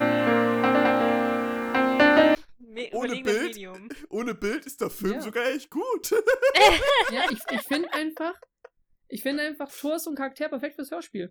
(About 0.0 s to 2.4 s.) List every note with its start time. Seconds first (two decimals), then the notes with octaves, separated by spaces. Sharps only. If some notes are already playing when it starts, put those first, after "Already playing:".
Already playing: A#2 C4 D4
0.27 A#3
0.64 C4
0.75 D4
0.85 C4
1.01 A#3
1.75 C4
2.00 D4
2.17 D#4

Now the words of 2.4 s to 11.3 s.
me Ohne überlegene Bild? Medium. Ohne Bild ist der Film Ja. sogar echt gut. Ja, ich, ich finde einfach, ich finde einfach Thor so ein Charakter perfekt fürs Hörspiel.